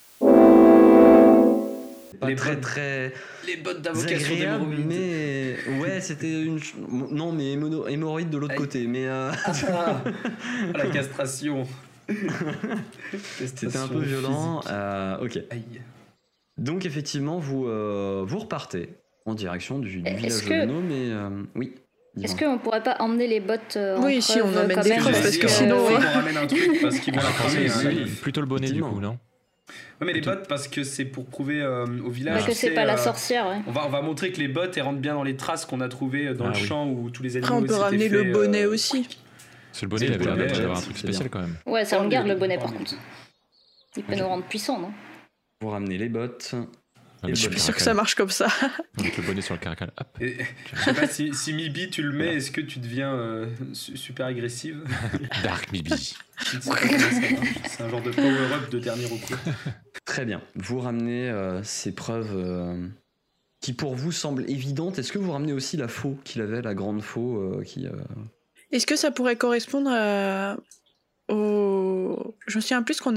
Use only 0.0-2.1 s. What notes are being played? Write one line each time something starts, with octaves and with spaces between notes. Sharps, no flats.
A3 B3 C4 E4 G4 C#5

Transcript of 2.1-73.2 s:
pas Les très bottes très Les bottes agréables, mais ouais, c'était une non mais hémono- hémorroïde de l'autre côté, mais euh, Ah, la castration. c'était un peu violent. Euh, ok. Aïe. Donc effectivement, vous, euh, vous repartez en direction du, village que- de Gno, mais euh, oui. Est-ce qu'on pourrait pas emmener les bottes euh, en Oui, si, on emmène des preuves, parce que sinon, euh, on ramène un truc parce qu'ils vont la hein. oui. Plutôt le bonnet, du coup, non Ouais, mais les bottes parce que c'est pour prouver euh, au village. Ouais, que c'est pas la sorcière, ouais. On va, on va montrer que les bottes elles rentrent bien dans les traces qu'on a trouvées dans Ah le oui. champ où tous les animaux Après, on peut ramener fait, le bonnet euh, aussi. Parce que le bonnet, C'est il avait le l'air bonnet, d'avoir un c'est truc bien. spécial quand même. Ouais, ça on garde le bonnet par contre. Il peut nous rendre puissants, non Vous ramenez les bottes. Ah, Je suis sûr que ça marche comme ça. On met le bonnet sur le caracal. Hop. Et- je sais pas si, si Mibi tu le mets, est-ce que tu deviens euh, su- super agressive? Dark Mibi. Marche. C'est un genre de power-up de dernier recours. Très bien. Vous ramenez euh, ces preuves euh, qui pour vous semblent évidentes. Est-ce que vous ramenez aussi la faux qu'il avait, la grande faux euh, qui... euh, Est-ce que ça pourrait correspondre à... au... Je me souviens plus qu'on